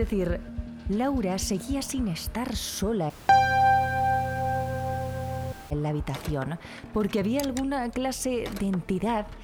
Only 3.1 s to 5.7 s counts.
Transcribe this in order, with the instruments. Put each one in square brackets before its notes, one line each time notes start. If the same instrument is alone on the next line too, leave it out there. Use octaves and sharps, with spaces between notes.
[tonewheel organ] F2 B2 C5 [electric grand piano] G5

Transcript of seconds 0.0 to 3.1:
decir, Laura seguía sin estar sola